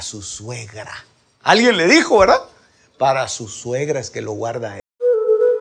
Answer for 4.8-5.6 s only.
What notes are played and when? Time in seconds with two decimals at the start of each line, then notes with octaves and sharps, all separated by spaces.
5.01 B4
5.14 A4
5.27 A4
5.40 B4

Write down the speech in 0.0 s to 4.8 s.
su suegra. Alguien le dijo, ¿verdad? Para su suegra es que lo guarda